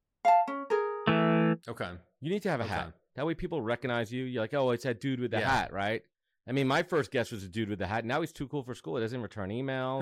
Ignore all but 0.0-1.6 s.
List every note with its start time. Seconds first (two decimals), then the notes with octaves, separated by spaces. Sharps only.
0.25 F5 A5
0.47 C#4
0.70 G#4 A#4
1.07 E3 A3